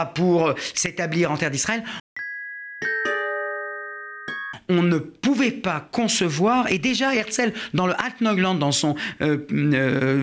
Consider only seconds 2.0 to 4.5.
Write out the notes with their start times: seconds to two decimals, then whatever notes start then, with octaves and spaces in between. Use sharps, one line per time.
2.16 G#6 B6
2.82 A4 G6 A#6
3.05 G#4 D5 D#6
4.28 C#6 G#6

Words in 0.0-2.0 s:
pour s'établir en terre d'Israël,